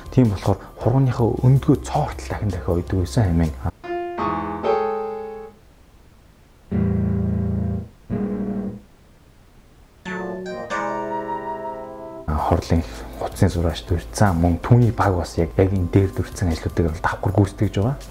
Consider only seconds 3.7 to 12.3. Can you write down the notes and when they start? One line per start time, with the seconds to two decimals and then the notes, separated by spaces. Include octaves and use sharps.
3.84 F4
4.18 E2 G#2 C#6 D#6
4.63 G#3 G#4 A4 C#5 G5
6.72 E2 A2 G3
8.10 A#1 G2 A#2 G#3
10.06 A#2 F3 F#3 A3 A5
10.46 A#2 A#3 C4 D#5 G5
10.70 C3 G#3 E4 C5 D5 F#5 A#5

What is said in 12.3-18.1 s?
хорлын гуцны зураач дүрцэн мөн түүний баг бас яг яг энэ дээр дүрцэн ажлуудыг бол давхар гүйцэтгэж байгаа.